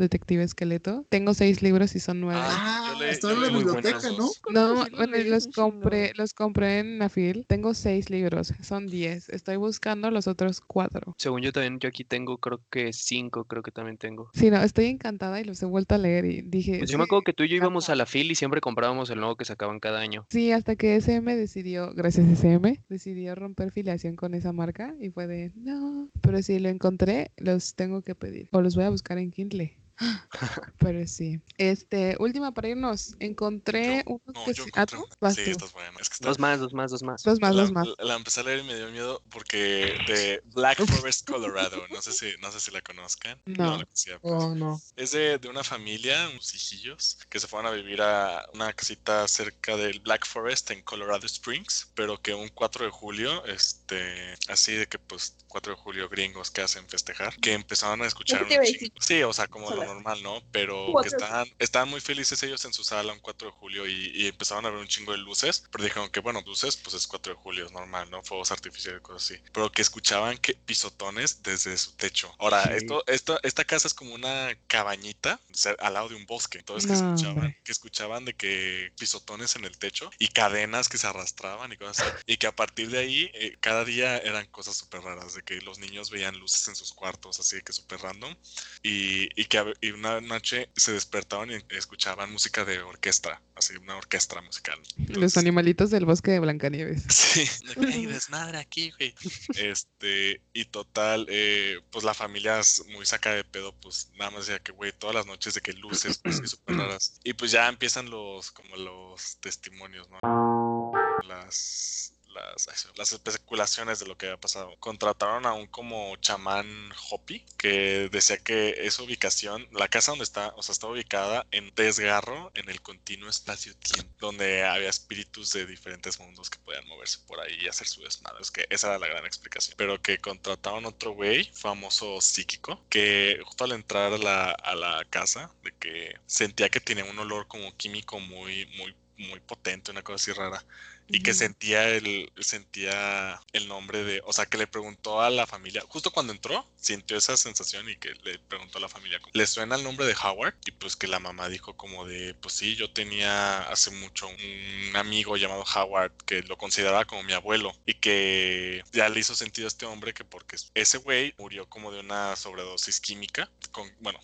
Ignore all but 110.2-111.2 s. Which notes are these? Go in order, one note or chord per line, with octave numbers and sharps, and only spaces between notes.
A#2
G4 A4 A#4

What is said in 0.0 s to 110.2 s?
Detective Esqueleto. Tengo seis libros y son nueve. Ah, yo le- está en la biblioteca, ¿no? No, bueno, los compré, los compré en Nafil. Tengo seis libros, son diez. Estoy buscando los otros cuatro. Según yo también, yo aquí tengo creo que cinco, creo que también tengo. Sí, no, estoy encantada y los he vuelto a leer y dije. Pues yo me acuerdo que tú y yo íbamos a la FIL y siempre comprábamos el nuevo que sacaban cada año. Sí, hasta que SM decidió, gracias a SM, decidió romper filiación con esa marca y fue de, no, pero si lo encontré, los tengo que pedir o los voy a buscar en Kindle. Pero sí. Este, última para irnos. Encontré Yo- unos no, que yo sí- ah, encontré Sí, tú. esta es buena. Es que está- Dos más, dos más, dos más. Dos más, la, dos más. la- la empecé a leer y me dio miedo porque de Black Forest, Colorado. No sé si, no sé si la conozcan. No. la conocía, pues. Oh, no. Es de, de una familia, unos hijillos, que se fueron a vivir a una casita cerca del Black Forest en Colorado Springs, pero que un 4 de julio, este, así de que pues 4 de julio gringos que hacen festejar, que empezaron a escuchar un Sí, o sea, como normal, ¿no? Pero que estaban, estaban muy felices ellos en su sala un 4 de julio y, empezaron a ver un chingo de luces, pero dijeron que, bueno, luces, pues es 4 de julio, es normal, ¿no? Fuegos artificiales y cosas así. Pero que escuchaban que pisotones desde su techo. Ahora, esto, esto, esta casa es como una cabañita al lado de un bosque. Entonces, que escuchaban, que escuchaban de que pisotones en el techo y cadenas que se arrastraban y cosas así. Y que a partir de ahí, eh, cada día eran cosas súper raras, de que los niños veían luces en sus cuartos, así que súper random. Y, y que una noche se despertaban y escuchaban música de orquesta, así una orquesta musical. los animalitos del bosque de Blancanieves. Sí, hay desmadre aquí, güey. Este, y total, eh, pues la familia es muy saca de pedo, pues nada más decía que, güey, todas las noches de que luces, pues súper raras. Y pues ya empiezan los, como los testimonios, ¿no?